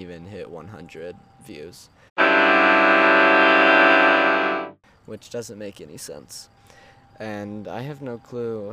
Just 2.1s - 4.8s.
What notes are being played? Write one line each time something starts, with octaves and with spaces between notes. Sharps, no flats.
G2 D3 F#3 G3 C#4 E4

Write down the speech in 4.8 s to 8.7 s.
which doesn't make any sense. And I have no clue